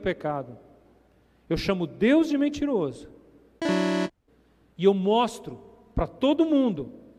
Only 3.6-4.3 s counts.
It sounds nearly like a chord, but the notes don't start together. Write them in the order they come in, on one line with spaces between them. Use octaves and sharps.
E4 D4 F#3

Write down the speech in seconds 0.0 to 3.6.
pecado, eu chamo Deus de mentiroso